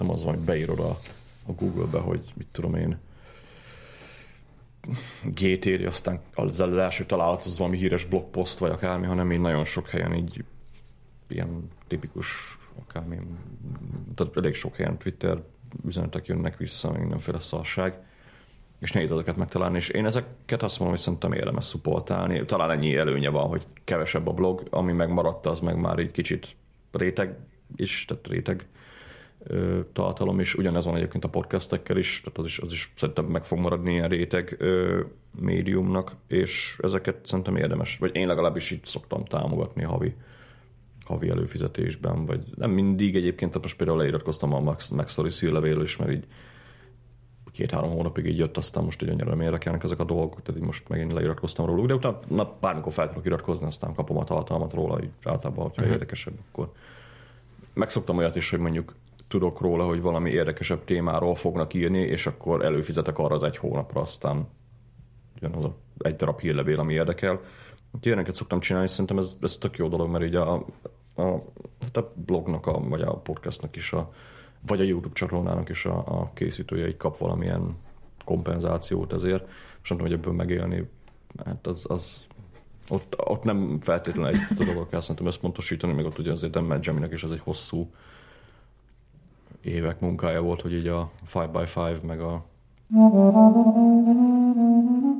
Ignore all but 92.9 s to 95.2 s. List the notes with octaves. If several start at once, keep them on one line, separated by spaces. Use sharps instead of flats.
A3
G3
A3
A#3
A3
A#3
A#3
B3
A#3
B3
C#4